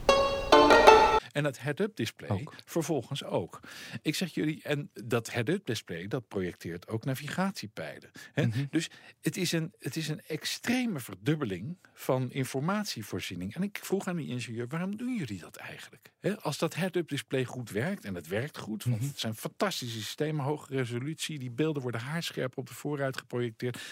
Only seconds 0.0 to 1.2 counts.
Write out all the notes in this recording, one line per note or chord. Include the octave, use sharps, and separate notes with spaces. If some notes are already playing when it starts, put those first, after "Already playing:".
C#5
D4 F4 A4
A#4 D#5 A#5
A4 A5